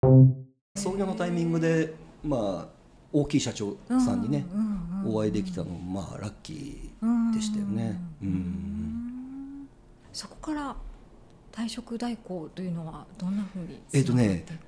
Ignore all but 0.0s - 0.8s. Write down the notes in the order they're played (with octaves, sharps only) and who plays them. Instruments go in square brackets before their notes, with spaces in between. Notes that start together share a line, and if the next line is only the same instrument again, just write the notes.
[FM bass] C3